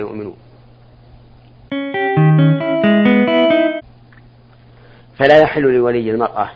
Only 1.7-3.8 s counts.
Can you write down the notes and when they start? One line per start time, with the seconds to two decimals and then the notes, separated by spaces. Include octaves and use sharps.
1.72 C#4
1.94 G4
2.17 D#3
2.39 C#4
2.60 E4
2.84 G#3
3.05 B3
3.28 E4
3.50 D#4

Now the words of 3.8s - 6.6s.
فلا يحل لولي المرأة